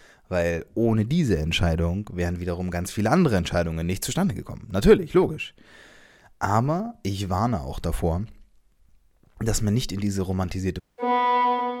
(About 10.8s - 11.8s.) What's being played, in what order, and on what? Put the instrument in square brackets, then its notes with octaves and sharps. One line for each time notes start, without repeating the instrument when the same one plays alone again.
[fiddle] B3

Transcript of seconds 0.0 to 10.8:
Weil ohne diese Entscheidung wären wiederum ganz viele andere Entscheidungen nicht zustande gekommen. Natürlich, logisch. Aber ich warne auch davor, dass man nicht in diese romantisierte